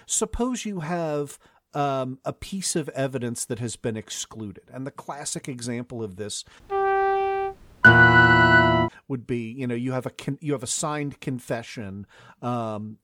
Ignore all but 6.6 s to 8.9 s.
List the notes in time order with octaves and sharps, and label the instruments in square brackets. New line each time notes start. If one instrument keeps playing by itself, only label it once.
[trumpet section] G4
[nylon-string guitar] E2 A#2 [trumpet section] E5 B5 [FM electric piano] F#6